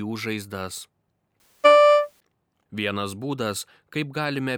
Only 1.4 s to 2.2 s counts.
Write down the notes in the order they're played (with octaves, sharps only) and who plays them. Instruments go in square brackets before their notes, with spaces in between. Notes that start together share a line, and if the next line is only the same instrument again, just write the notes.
[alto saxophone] D5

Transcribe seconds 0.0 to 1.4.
jų žaizdas.